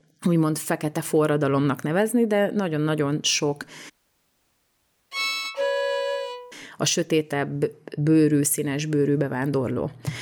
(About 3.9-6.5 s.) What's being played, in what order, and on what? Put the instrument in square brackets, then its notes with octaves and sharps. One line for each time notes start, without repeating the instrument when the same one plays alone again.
[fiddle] C#6 E6
[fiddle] B4 [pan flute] C#5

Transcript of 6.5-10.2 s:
a sötétebb bőrű, színes bőrű bevándorló.